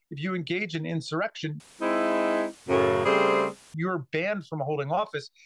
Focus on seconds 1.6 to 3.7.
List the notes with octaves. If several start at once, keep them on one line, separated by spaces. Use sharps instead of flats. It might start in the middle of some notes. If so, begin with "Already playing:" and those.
G#3 C4 D#4 E4
F#2 A2 C#3
C#3 G3 A3 C4 G#4 C5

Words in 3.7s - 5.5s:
you're banned from holding office.